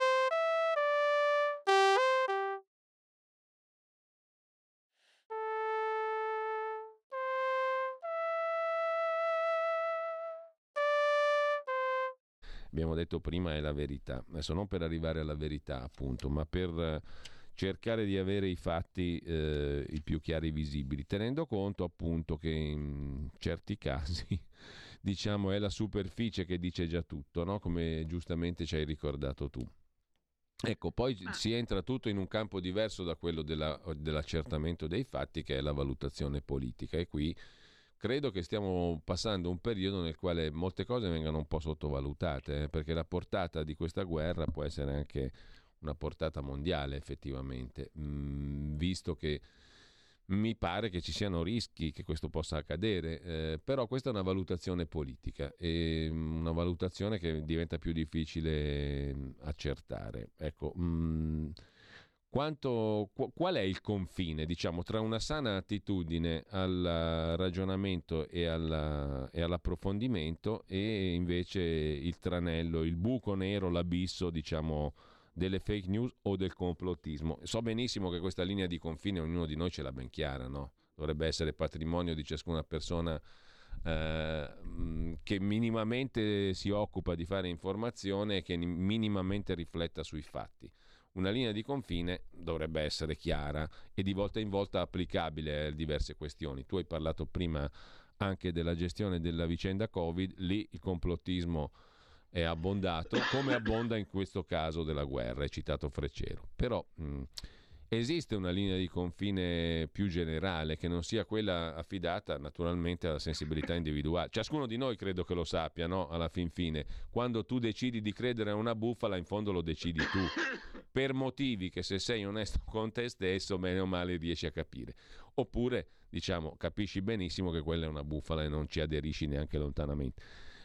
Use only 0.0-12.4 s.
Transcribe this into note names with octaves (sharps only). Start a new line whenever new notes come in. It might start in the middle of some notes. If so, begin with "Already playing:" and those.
Already playing: C5
E5
D5
G4
C5
G4
A4
C5
E5
D5
C5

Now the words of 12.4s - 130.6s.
abbiamo detto prima è la verità. Adesso non per arrivare alla verità, appunto, ma per cercare di avere i fatti eh, i più chiari visibili, tenendo conto appunto che in certi casi diciamo è la superficie che dice già tutto, no? come giustamente ci hai ricordato tu. Ecco, poi ah. si entra tutto in un campo diverso da quello della, dell'accertamento dei fatti, che è la valutazione politica. E qui credo che stiamo passando un periodo nel quale molte cose vengano un po' sottovalutate, eh, perché la portata di questa guerra può essere anche una portata mondiale effettivamente, mm, visto che mi pare che ci siano rischi che questo possa accadere, eh, però questa è una valutazione politica e mm, una valutazione che diventa più difficile mm, accertare. Ecco, mh, mm, quanto, qual è il confine diciamo, tra una sana attitudine al ragionamento e, alla, e, all'approfondimento e invece il tranello, il buco nero, l'abisso, diciamo, delle fake news o del complottismo. So benissimo che questa linea di confine ognuno di noi ce l'ha ben chiara, no? dovrebbe essere patrimonio di ciascuna persona eh, che minimamente si occupa di fare informazione e che minimamente rifletta sui fatti. Una linea di confine dovrebbe essere chiara e di volta in volta applicabile a diverse questioni. Tu hai parlato prima anche della gestione della vicenda Covid, lì il complottismo è abbondato, come abbonda in questo caso della guerra, è citato Freccero. Però mh, esiste una linea di confine più generale che non sia quella affidata naturalmente alla sensibilità individuale. Ciascuno di noi credo che lo sappia, no? Alla fin fine, quando tu decidi di credere a una bufala, in fondo lo decidi tu, per motivi che se sei onesto con te stesso, bene o male riesci a capire. Oppure, diciamo, capisci benissimo che quella è una bufala e non ci aderisci neanche lontanamente.